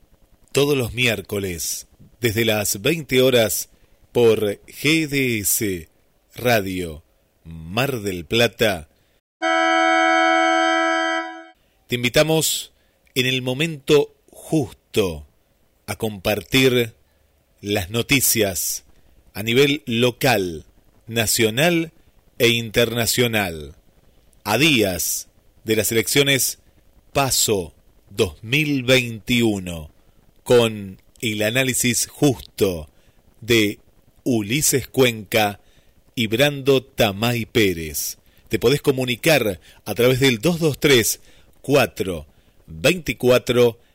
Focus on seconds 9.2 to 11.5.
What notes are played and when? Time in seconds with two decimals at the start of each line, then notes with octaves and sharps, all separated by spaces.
9.42 E4 F#5 G6